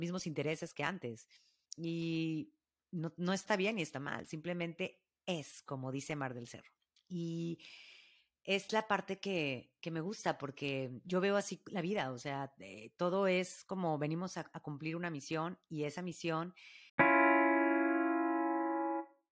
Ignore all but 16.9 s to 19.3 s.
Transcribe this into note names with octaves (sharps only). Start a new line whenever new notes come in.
C#4 E4 F4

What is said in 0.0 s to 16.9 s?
mismos intereses que antes y no, no está bien ni está mal, simplemente es como dice Mar del Cerro. Y es la parte que, que, me gusta porque yo veo así la vida, o sea, eh, todo es como venimos a, a, cumplir una misión y esa misión